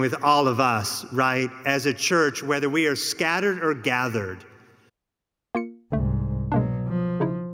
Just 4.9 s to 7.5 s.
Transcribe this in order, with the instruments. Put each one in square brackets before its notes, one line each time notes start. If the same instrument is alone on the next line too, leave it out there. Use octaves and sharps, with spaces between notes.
[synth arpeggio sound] A#3 F4 C#7
[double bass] C2 G#2 [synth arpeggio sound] D3 A3
[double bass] B2 F#3 [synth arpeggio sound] G#3 A#3 D4
[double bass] F3
[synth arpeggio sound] C#3 D#4 E4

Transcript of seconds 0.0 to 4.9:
with all of us, right? As a church, whether we are scattered or gathered,